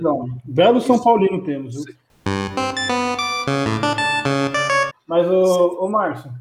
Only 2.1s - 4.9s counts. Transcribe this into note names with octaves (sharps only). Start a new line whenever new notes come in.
G2
C4
A6
B3
D6
C#3
A2
D4
A5
C#3
D5
C#5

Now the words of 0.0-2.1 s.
Não, belo São Paulino temos, viu?